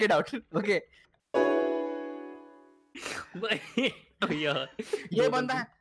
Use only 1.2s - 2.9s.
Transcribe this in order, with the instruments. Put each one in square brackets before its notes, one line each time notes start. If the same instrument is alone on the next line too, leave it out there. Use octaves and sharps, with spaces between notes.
[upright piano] D4 E4 F#4 G#4 B4 C#5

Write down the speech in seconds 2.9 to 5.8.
भाई तो ये बंदा है